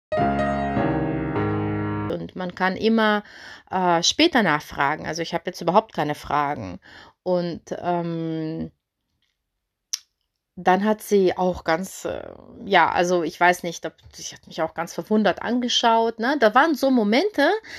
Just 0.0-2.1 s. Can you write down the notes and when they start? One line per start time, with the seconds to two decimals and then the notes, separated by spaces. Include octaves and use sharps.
0.12 D#5
0.17 C#2 C#3 G#3 F5
0.39 D#5
0.46 F5
0.76 C2 C3 D#3 C#5
1.35 G#2 D#3 G#3